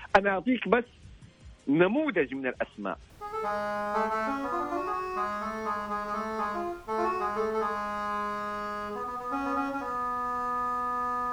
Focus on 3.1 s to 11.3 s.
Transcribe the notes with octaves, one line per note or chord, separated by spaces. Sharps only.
G#4
A4
G#3 G#4
A3 A4
A3 A4
C#4
B3
F4
D4
F4
F#4
G#4
F#4
G#3 G#4
A3 A4
G#3 G#4
G#3 G#4
G#4
A3 A4
G#3 G#4
F4
A3 A4
F4
F#4
G#3 G#4
A3 A4
A4
G#3 G#4
B3
B3
B3
C#4
B3
C#4
C#4
B3